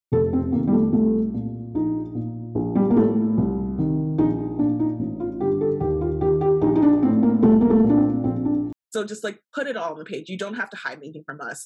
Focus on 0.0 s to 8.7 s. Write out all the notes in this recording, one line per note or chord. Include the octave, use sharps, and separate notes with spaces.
F1 A4
C4
F2 D#3 A#3
G3
A3
C2 A3
A#2
A#1 D#4
A#2
A#1
G3
A#3
A2 A3
C2
C3 D#3
A#1 D#4
A#2 D4
D#4
A1
F4
G2 D3 G4
A4
D#2 G4
F4
D#3 G4
G4
A#1 D#4
D#4
D4
A2 C4
A#3
C2 A3
A#3
A3
A#2
D4
C4
A#1 C4
D4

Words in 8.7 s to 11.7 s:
So just like put it all on the page. You don't have to hide anything from us.